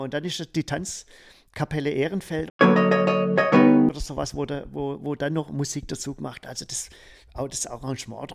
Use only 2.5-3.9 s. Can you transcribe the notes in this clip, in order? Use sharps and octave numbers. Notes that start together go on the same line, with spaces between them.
D3 F#3 A#3 B4 C#5
C#5 D#5
C#5 D#5
C#5 D#5
C#5 D#5
D3 G3 B3 D#4 B4 C#5